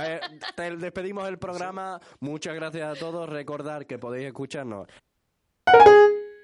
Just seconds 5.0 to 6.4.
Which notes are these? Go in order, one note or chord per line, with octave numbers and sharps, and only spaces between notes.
F#5
A#4
G#5
G#4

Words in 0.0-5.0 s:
Te despedimos el programa. Muchas gracias a todos. Recordar que podéis escucharnos